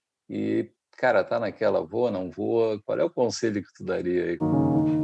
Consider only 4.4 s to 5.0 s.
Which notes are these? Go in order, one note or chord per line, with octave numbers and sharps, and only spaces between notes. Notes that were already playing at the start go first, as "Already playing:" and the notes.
Already playing: D#3 F#3 A#3
C#3
D#3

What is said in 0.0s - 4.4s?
e, cara, tá naquela, voa, não voa, qual é o conselho que tu daria aí